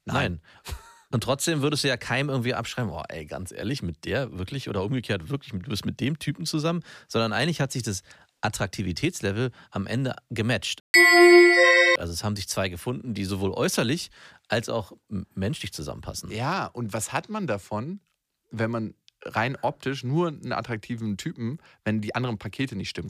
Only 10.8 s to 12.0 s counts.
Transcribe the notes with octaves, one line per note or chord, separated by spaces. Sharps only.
F4 B6 C#7
C5 A#6